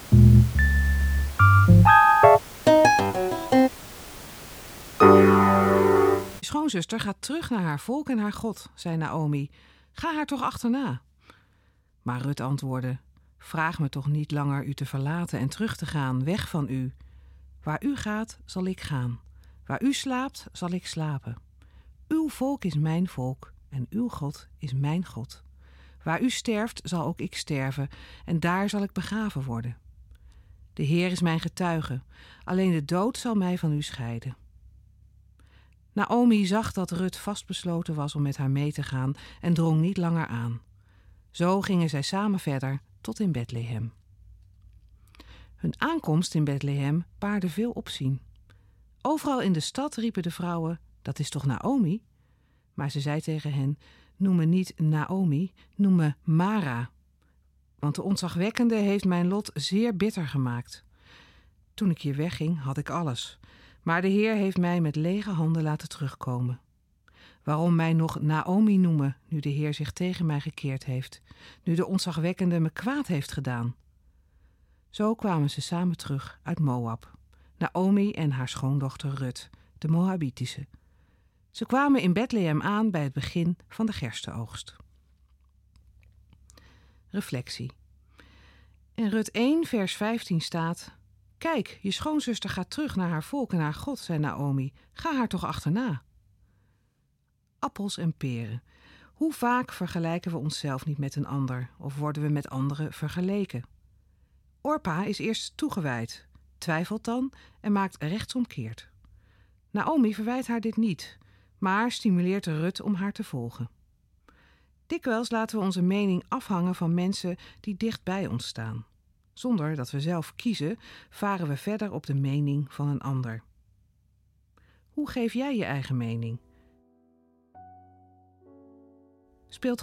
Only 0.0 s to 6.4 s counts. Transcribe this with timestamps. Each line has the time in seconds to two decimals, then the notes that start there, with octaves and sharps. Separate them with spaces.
0.12 D2 A#2 G#3
0.55 C#2 A6
1.39 G2 D6 F6
1.68 G#1 G#2 F3
1.85 G#5 A5 D#6 G6 G#6
2.23 G#4 D5 E5 F5 A5 C#6
2.67 D#4
2.85 G#5
2.99 G2
3.15 F#3
3.31 E4
3.52 C4
5.00 G2 G3 F#4 A4 D#6